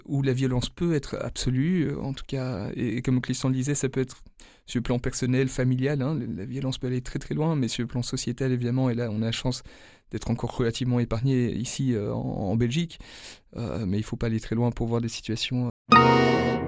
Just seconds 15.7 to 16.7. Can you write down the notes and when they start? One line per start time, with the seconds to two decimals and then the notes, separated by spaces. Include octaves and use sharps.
15.92 E2 C3 A#3 F#4 A#4 A#5 D#6